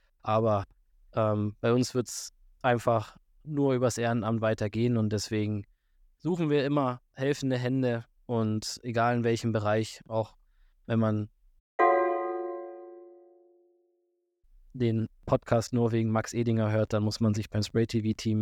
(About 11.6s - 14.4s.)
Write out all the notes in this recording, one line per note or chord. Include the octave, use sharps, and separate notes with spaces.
F4 F#4 A4 C#5 F5 F#5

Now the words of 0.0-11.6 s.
Aber ähm, bei uns wird es einfach nur übers Ehrenamt weitergehen und deswegen suchen wir immer helfende Hände und egal in welchem Bereich, auch wenn man